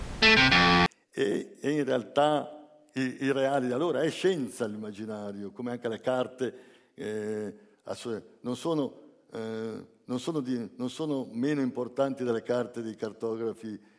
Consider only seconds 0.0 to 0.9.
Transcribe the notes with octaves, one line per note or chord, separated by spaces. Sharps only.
A3
C3
F2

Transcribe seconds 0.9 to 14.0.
è, è in realtà i, i, reali allora, è scienza l'immaginario, come anche le carte eh, non sono, eh, non, sono di, non sono meno importanti delle carte dei cartografi